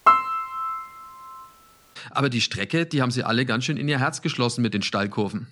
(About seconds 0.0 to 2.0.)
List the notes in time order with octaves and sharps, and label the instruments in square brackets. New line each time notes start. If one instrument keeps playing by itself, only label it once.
[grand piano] C6 E6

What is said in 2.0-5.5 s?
Aber die Strecke, die haben sie alle ganz schön in ihr Herz geschlossen mit den Steilkurven.